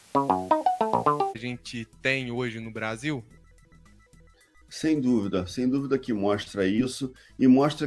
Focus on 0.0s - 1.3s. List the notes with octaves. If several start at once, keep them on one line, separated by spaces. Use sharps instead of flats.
C#3
F#2
D#4
F#5
A3
A#1
D3
G4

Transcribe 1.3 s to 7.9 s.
gente tem hoje no Brasil? Sem dúvida, sem dúvida que mostra isso, e mostra